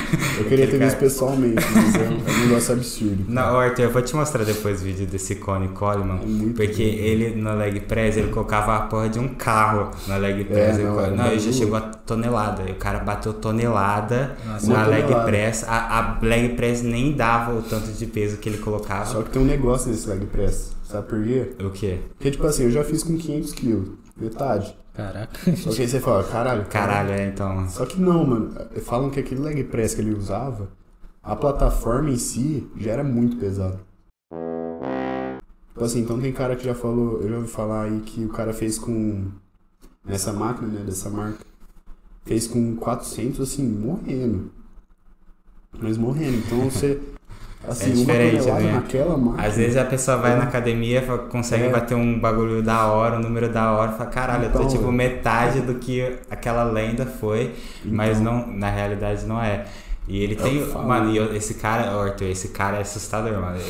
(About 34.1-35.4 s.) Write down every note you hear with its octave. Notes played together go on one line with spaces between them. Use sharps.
E2
C2